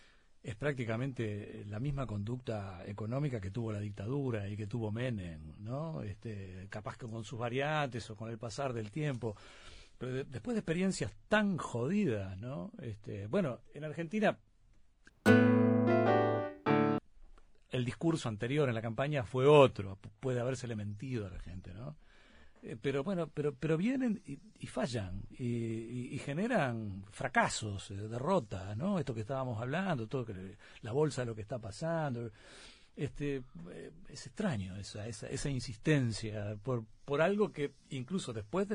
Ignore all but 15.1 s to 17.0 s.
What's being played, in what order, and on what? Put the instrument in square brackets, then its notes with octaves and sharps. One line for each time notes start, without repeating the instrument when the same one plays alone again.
[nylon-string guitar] A2 A3 B3 [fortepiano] F#6
[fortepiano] F4 E5
D4 F#4 G4
A2 D3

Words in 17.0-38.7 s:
el discurso anterior en la campaña fue otro, puede habérsele mentido a la gente, ¿no? Eh, pero bueno, pero, pero vienen y, fallan y, generan fracasos, eh, derrotas, ¿no? Esto que estábamos hablando, todo que la bolsa, lo que está pasando. Este, eh, es extraño esa, esa, esa insistencia por, por algo que incluso después de